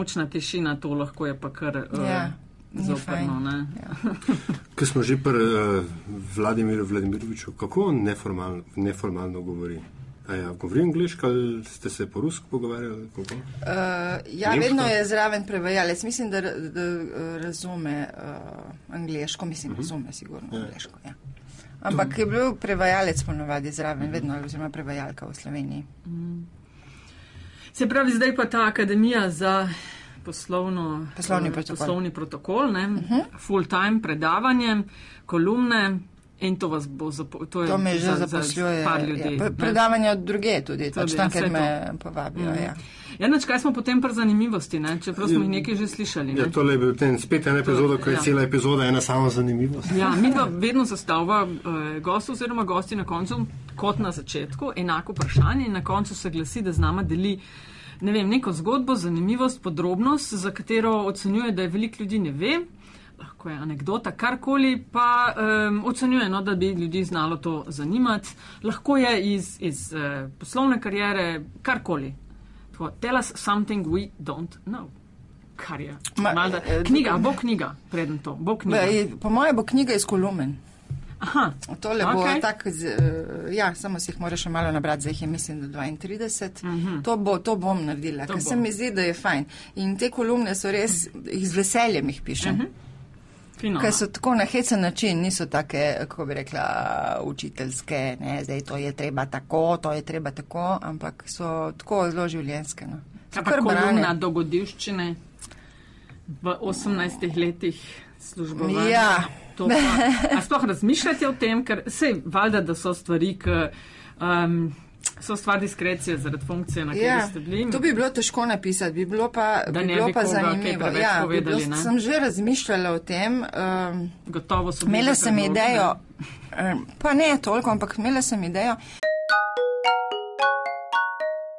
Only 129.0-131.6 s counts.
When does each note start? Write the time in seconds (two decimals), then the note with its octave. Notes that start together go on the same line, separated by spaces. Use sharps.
129.03 D#5
129.29 G#5 D#6 F#6
129.57 B4
129.84 F#5 A#5 F6
130.12 G#4
130.39 C#5 G#5 C#6 F#6
130.66 F5
130.93 A#5 C#6 F#6
131.20 D#5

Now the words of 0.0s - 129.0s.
mučna tišina, to lahko je pa kar uh, Ja, zoprno. fajn. Ja. Ko smo že pri uh, Vladimiru Vladimiroviču, kako on neformalno, neformalno govori? A ja, govori angliško ali ste se po rusko pogovarjali? Kako? Uh, ja, Nemško? vedno je zraven prevajalec. Mislim, da, da uh, razume uh, angliško, mislim, razume sigurno angliško. Ja. Ampak je bil prevajalec ponovadi zraven, vedno, oziroma prevajalka v Sloveniji. Se pravi, zdaj pa ta akademija za poslovno, Poslovni eh, protokol. poslovni protokol ne, uh -huh. full time predavanje, kolumne in to vas bo zapo, to je To me že za, zaposluje. za par ljudi. ja. Predavanja od druge tudi, Tudi, tudi tam, ja, ker vse me povabijo. Ja. Ja, nač, kaj smo potem pri zanimivosti, ne? čeprav smo jih nekaj že slišali. Ne? Ja, tole je bil ten spet ena epizoda, ko je ja. cela epizoda ena sama zanimivost. Ja, mi pa vedno zastavlja uh, gost oziroma gosti na koncu, kot na začetku, enako vprašanje in na koncu se glasi, da z nama deli ne vem, neko zgodbo, zanimivost, podrobnost, za katero ocenjuje, da je veliko ljudi ne ve. Lahko je anekdota, karkoli, pa um, ocenjuje, no, da bi ljudi znalo to zanimati. Lahko je iz, iz uh, poslovne karijere, karkoli. Tako, Tell us something we don't know. Kar je. Ma, Malda, eh, knjiga, bo knjiga, preden to, bo knjiga. Be, po mojem bo knjiga iz kolumen. Aha, Tole bo Okej. tak, z, uh, ja, samo si jih moraš malo nabrati, zdaj jih je mislim, da 32. Uh -huh. to, bo, to bom naredila, To ker bo. se mi zdi, da je fajn. In te kolumne so res, jih z veseljem jih pišem. Uh -huh. fino. Ker so tako na hecen način, niso take, kako bi rekla, učiteljske, ne, zdaj to je treba tako, to je treba tako, ampak so tako zelo življenjske. No. Ampak kolumna dogodivščine v 18 letih službovanja. Ja. To pa- sploh razmišljate o tem, ker sej valjda, da so stvari, ki um, so stvar diskrecije zaradi funkcije, na kateri Ja, ste bili. to bi bilo težko napisati, bi bilo pa, Da bi bilo bi pa zanimivo. Ja, bi povedali, bilo, ne? sem že razmišljala o tem. Um, Gotovo so bili Imela sem idejo, em, pa ne toliko, ampak imela sem idejo,